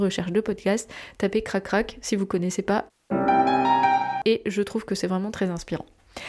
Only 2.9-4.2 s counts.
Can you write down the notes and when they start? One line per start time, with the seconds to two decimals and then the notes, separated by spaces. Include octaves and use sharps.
3.10 C2 C3 G3 C#4
3.28 G5
3.47 G#5
3.65 A#5
3.83 G5